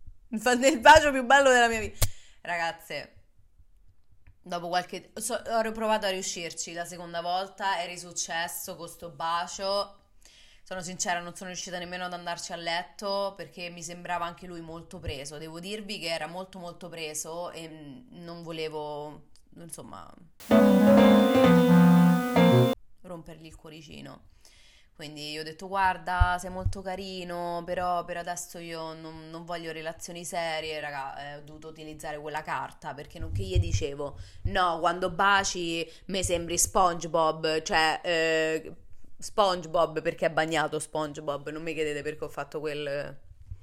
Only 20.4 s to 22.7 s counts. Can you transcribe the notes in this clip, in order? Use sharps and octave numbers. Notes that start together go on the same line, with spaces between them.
A3 B3 C#4
G#3
G3
G#3
C#4
A#3 C4
C4
F3 B3
F3
F3 A#3 C4
B2